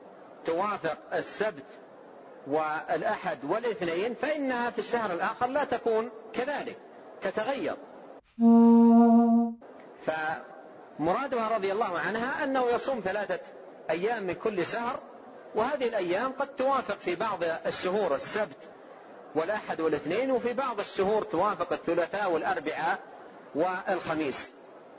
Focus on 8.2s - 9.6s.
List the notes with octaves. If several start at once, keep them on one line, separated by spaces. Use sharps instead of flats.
A#3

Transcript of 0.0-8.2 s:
توافق السبت والأحد والاثنين فإنها في الشهر الآخر لا تكون كذلك تتغير.